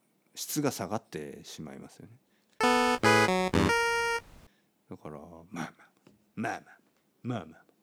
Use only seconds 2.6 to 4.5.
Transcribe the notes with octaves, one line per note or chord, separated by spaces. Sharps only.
B3 A4
A2 G#4 B4
F#3
E2 G2
A#4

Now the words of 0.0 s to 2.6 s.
質が下がってしまいますよね。